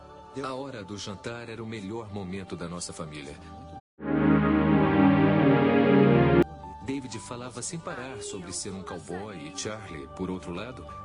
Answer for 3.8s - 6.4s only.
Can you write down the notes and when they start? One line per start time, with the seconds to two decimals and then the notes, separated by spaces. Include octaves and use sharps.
3.98 D#2 D#3 G#3 C#4
4.64 G2 D#3 G3 C#4 G4
5.29 C#3 G3 A#3 C#4 G#4
5.96 D#2 C#3 F3 A#3 F4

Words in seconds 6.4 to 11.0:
David falava sem parar sobre ser um cowboy e Charlie, por outro lado,